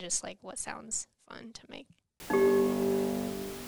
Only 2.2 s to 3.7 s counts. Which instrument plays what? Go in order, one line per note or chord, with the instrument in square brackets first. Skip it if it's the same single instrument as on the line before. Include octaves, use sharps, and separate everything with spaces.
[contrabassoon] G1 [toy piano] D#4 G4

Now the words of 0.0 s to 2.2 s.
just like what sounds fun to make.